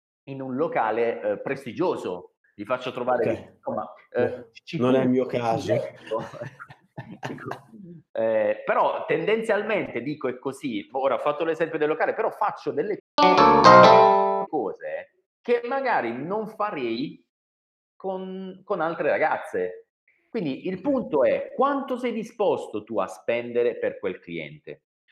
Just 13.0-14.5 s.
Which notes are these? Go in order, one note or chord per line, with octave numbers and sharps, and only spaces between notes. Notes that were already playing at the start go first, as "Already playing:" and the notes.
F#3 D4
D2 A#3 A4 C#5
B1 C5 D#5 F5
G3 A4 E5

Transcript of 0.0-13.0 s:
in un locale eh, prestigioso, gli faccio trovare... Okay. Insomma, eh, non è il mio caso. eh, però tendenzialmente dico è così, ora ho fatto l'esempio del locale, però faccio delle